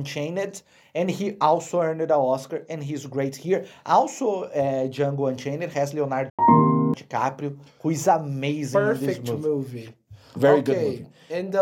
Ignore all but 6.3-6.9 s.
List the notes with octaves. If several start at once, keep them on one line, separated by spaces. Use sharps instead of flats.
A#5
C3 D#3 A#3 C6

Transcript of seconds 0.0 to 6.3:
Unchained, and he also earned an Oscar, and he's great here. Also, uh, Django Unchained has Leonardo